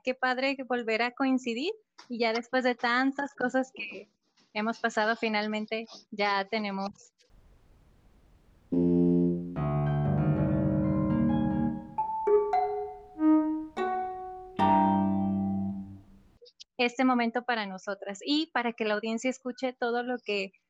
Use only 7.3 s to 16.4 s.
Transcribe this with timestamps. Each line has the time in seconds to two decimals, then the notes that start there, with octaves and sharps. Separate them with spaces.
8.72 F2
9.56 D2
9.86 G5
10.05 G2
10.17 D#2
10.36 C2
10.49 A6
10.84 C6
11.10 A#3
11.29 G#5
11.50 A#3
11.98 A5
12.27 G#4
12.53 F#5
13.18 D#4
13.77 F#4 F#5
14.59 G2 D4 E4 G4 A#5